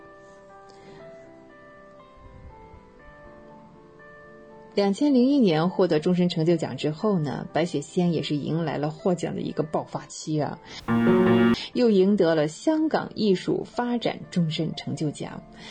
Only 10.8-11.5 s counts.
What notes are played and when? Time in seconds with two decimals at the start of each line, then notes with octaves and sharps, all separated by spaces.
10.88 A#2
11.07 F#3
11.26 A#2